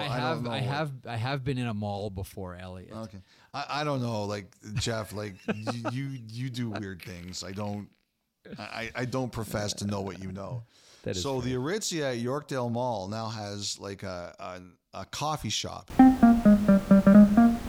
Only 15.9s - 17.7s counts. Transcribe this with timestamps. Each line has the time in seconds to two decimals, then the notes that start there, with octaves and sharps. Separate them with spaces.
15.99 C4
16.23 A#3
16.45 G#3
16.68 G3
16.91 G3
17.07 G3
17.15 G#3
17.37 A#3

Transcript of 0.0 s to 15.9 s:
I, have don't know. I what- have I have been in a mall before, Elliotte. Okay. I, I don't know, like Jeff, like you, you you do weird things. I don't I, I don't profess to know what you know. That is so the Aritzia at Yorkdale Mall now has like a a, a coffee shop